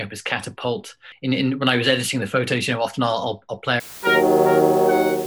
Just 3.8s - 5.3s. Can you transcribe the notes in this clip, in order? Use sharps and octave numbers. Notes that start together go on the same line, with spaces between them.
D#2 D#3 F#3 A#4
A#4
F#5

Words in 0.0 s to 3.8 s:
up his catapult. In, in when I was editing the photos, you know, often I'll, I'll, I'll play